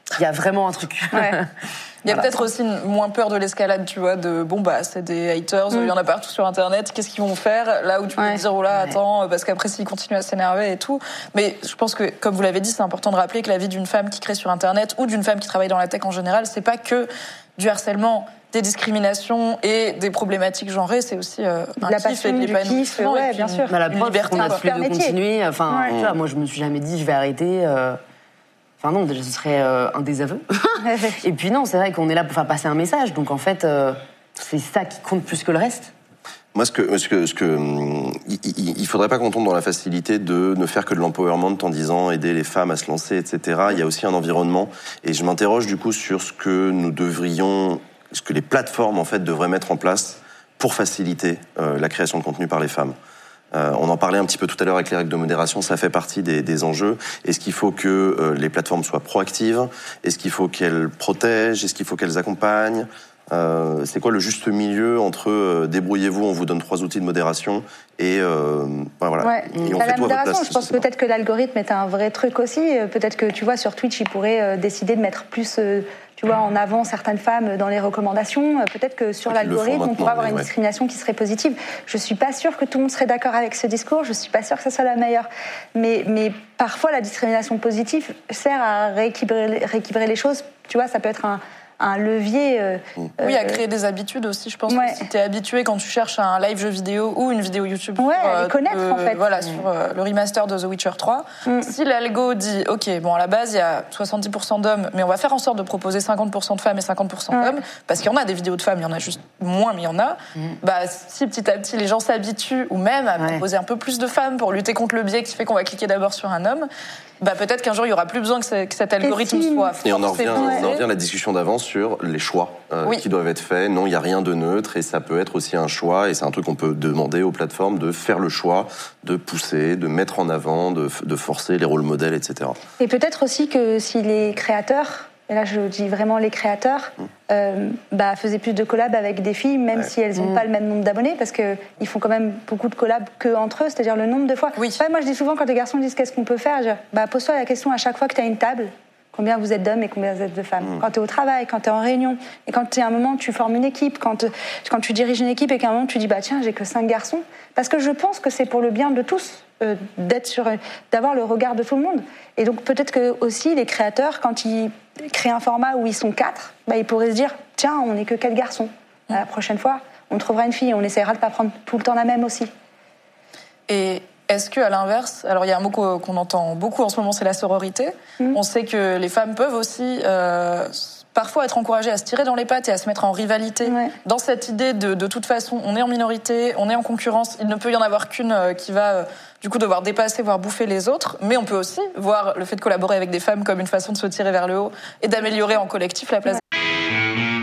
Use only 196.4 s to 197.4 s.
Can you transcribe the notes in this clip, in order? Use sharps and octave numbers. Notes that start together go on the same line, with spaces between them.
E4 G#4
A2
A#2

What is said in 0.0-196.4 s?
il y a vraiment un truc. Il y a peut-être aussi moins peur de l'escalade, tu vois, de bon bah c'est des haters, il y en a partout sur internet, qu'est-ce qu'ils vont faire? Là où tu peux dire oh là attends parce qu'après s'ils continuent à s'énerver et tout. Mais je pense que comme vous l'avez dit, c'est important de rappeler que la vie d'une femme qui crée sur internet ou d'une femme qui travaille dans la tech en général, c'est pas que du harcèlement, des discriminations et des problématiques genrées, c'est aussi euh, un la kiff et de l'épanouissement. Ouais, bien sûr. la preuve, on a de continuer. Enfin, tu vois, moi je me suis jamais dit je vais arrêter. Euh, Enfin non, déjà ce serait euh, un désaveu. et puis non, c'est vrai qu'on est là pour faire passer un message. Donc en fait, euh, c'est ça qui compte plus que le reste. Moi, ce que, ce que, ce que, hum, il, faudrait pas qu'on tombe dans la facilité de ne faire que de l'empowerment en disant aider les femmes à se lancer, etc. Il y a aussi un environnement, et je m'interroge du coup sur ce que nous devrions, ce que les plateformes en fait devraient mettre en place pour faciliter euh, la création de contenu par les femmes. Euh, on en parlait un petit peu tout à l'heure avec les règles de modération, ça fait partie des, enjeux. Est-ce qu'il faut que euh, les plateformes soient proactives? Est-ce qu'il faut qu'elles protègent? Est-ce qu'il faut qu'elles accompagnent? Euh, c'est quoi le juste milieu entre débrouillez-vous, on vous donne trois outils de modération et ben voilà. Et on bah, la modération, je pense peut-être que l'algorithme est un vrai truc aussi. Peut-être que tu vois sur Twitch, ils pourraient décider de mettre plus tu vois, en avant certaines femmes dans les recommandations. Euh, peut-être que sur l'algorithme, on pourrait avoir une discrimination qui serait positive. Je suis pas sûre que tout le monde serait d'accord avec ce discours. Je suis pas sûre que ça soit la meilleure. Mais, mais parfois, la discrimination positive sert à rééquilibrer, rééquilibrer les choses. Tu vois, ça peut être un, un levier. Euh, oui, à euh, créer des habitudes aussi. Je pense que si tu es habitué quand tu cherches un live jeu vidéo ou une vidéo YouTube, ouais, pour, connaître en fait. Voilà, sur le remaster de The Witcher 3, mm. si l'algo dit, ok, bon à la base il y a 70% d'hommes, mais on va faire en sorte de proposer 50% de femmes et 50% d'hommes, parce qu'il y en a des vidéos de femmes, il y en a juste moins, mais il y en a. Mm. Bah si petit à petit les gens s'habituent, ou même à proposer un peu plus de femmes pour lutter contre le biais qui fait qu'on va cliquer d'abord sur un homme, bah, peut-être qu'un jour il y aura plus besoin que, cet algorithme soit. Et on en revient, on en revient à la discussion d'avant sur les choix euh, qui doivent être faits. Non, il n'y a rien de neutre et ça peut être aussi un choix et c'est un truc qu'on peut demander aux plateformes de faire le choix, de pousser, de mettre en avant, de, de forcer les rôles modèles, etc. Et peut-être aussi que si les créateurs et là je dis vraiment les créateurs, euh, bah, faisaient plus de collabs avec des filles, même si elles n'ont pas le même nombre d'abonnés, parce qu'ils font quand même beaucoup de collabs que entre eux, c'est-à-dire le nombre de fois. Oui. Ouais, moi je dis souvent quand les garçons disent qu'est-ce qu'on peut faire, je dis, bah, pose-toi la question à chaque fois que tu as une table. Combien vous êtes d'hommes et combien vous êtes de femmes Quand tu es au travail, quand tu es en réunion, et quand tu un moment tu formes une équipe, quand, quand tu diriges une équipe et qu'à un moment tu dis bah tiens j'ai que cinq garçons, parce que je pense que c'est pour le bien de tous euh, d'être sur, d'avoir le regard de tout le monde. Et donc peut-être que aussi les créateurs quand ils créent un format où ils sont quatre, bah, ils pourraient se dire tiens on n'est que quatre garçons. La prochaine fois on trouvera une fille, on essaiera de pas prendre tout le temps la même aussi. Et est-ce que, à l'inverse, alors il y a un mot qu'on entend beaucoup en ce moment, c'est la sororité. On sait que les femmes peuvent aussi euh, parfois être encouragées à se tirer dans les pattes et à se mettre en rivalité. Ouais. Dans cette idée de, de toute façon, on est en minorité, on est en concurrence, il ne peut y en avoir qu'une euh, qui va euh, du coup devoir dépasser, voire bouffer les autres. Mais on peut aussi voir le fait de collaborer avec des femmes comme une façon de se tirer vers le haut et d'améliorer en collectif la place Ouais.